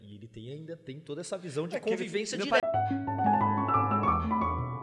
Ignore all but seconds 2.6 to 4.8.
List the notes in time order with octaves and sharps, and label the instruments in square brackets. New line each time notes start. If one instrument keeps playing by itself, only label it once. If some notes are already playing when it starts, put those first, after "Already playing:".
[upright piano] E5
[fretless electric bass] G#2 [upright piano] F#5
[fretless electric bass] C#4
[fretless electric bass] G#2 [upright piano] A5
[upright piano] F#5
[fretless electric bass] G#3 [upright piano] G#5
[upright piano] A5
[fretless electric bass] G#2 [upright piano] B5
[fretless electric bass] C#4 [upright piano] C#6
[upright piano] E6
[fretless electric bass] G#2 [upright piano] D6
[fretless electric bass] G#3 [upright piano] E6
[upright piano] C#6
[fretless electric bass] E2 [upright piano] D6
[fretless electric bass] A3
[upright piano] B5
[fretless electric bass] E2 [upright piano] C#6
[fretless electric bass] B2